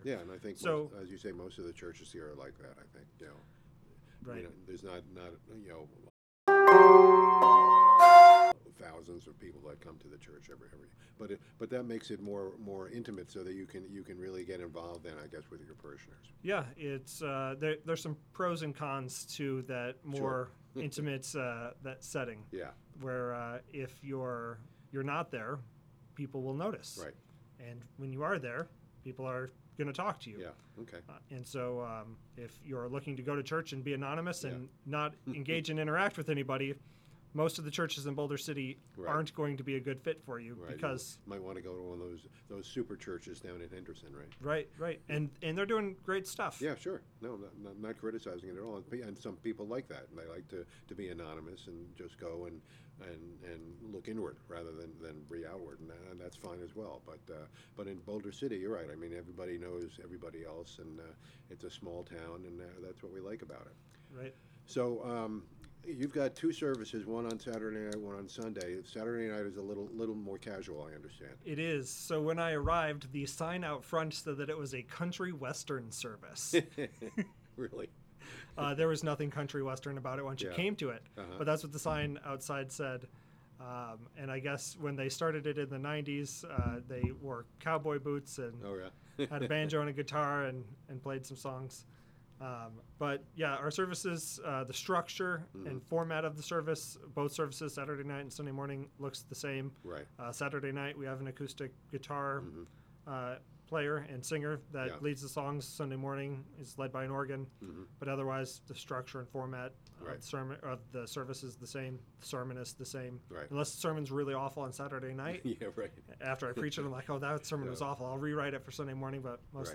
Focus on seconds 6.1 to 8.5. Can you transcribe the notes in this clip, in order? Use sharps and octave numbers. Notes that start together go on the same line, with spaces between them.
G4
F#3 C6
A#5 C6
F5